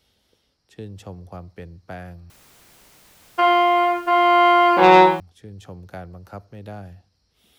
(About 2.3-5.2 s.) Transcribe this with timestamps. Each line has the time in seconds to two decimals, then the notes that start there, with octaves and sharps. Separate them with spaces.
3.38 F4
4.07 F4
4.77 E3 F#3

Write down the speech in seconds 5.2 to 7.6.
ชื่นชมการบังคับไม่ได้